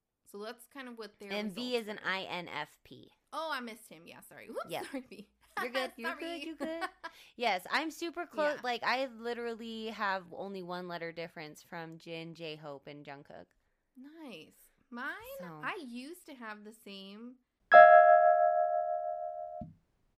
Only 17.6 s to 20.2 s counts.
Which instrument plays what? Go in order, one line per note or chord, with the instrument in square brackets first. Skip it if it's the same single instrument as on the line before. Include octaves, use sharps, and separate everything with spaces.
[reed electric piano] D#5 F5 E6 G#6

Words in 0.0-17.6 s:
So that's kind of what they're. And V is an. INFP. Oh, I missed him. Yeah, sorry. Whoops, Yeah. sorry, V. You're good. You're good. You're good. Yes, I'm super close. Yeah. Like I literally have only one letter difference from Jin, J Hope, and Jungkook. Nice. Mine, So- I used to have the same